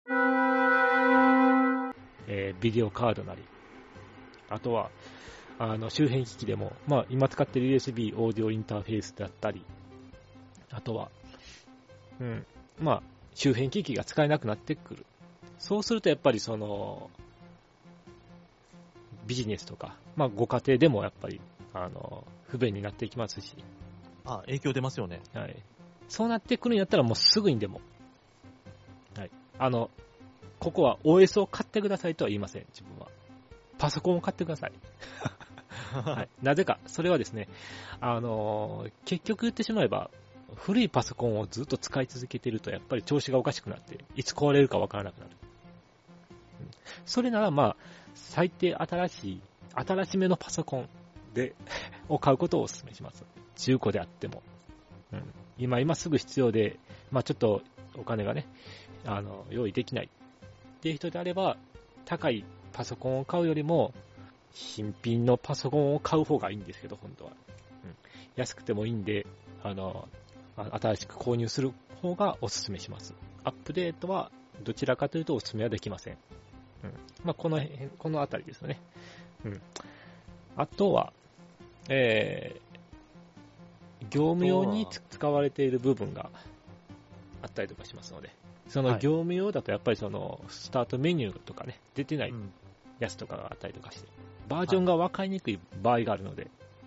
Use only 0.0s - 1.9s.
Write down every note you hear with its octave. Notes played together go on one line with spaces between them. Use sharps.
C4 B4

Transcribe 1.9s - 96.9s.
えービデオカードなり、あとは、あの、周辺機器でも、まあ、今使っている USB オーディオインターフェースだったり、あとは、うん、まあ、周辺機器が使えなくなってくる。そうするとやっぱりその、ビジネスとか、まあ、ご家庭でもやっぱり、あの、不便になっていきますし、あ、影響出ますよね。はい。そうなってくるんやったらもうすぐにでも、はい。あの、ここは OS を買ってくださいとは言いません、自分は。パソコンを買ってください。はい。なぜか、それはですね、あのー結局言ってしまえば、古いパソコンをずっと使い続けていると、やっぱり調子がおかしくなって、いつ壊れるかわからなくなる。それなら、まあ、最低新しい、新しめのパソコンで、を買うことをお勧めします。中古であっても。うん、今、今すぐ必要で、まあちょっとお金がね、あの、用意できないっていう人であれば、高いパソコンを買うよりも、新品のパソコンを買う方がいいんですけど、本当は。うん、安くてもいいんで、あの、新しく購入する方がお勧めします。アップデートは、どちらかというとお勧めはできません。うん。まあ、この辺、このあたりですよね。うん。あとは、えー、業務用につ使われている部分があったりとかしますので、そのはい業務用だとやっぱりその、スタートメニューとかね、出てないうんやつとかがあったりとかして、バージョンが分かりにくい場合があるので、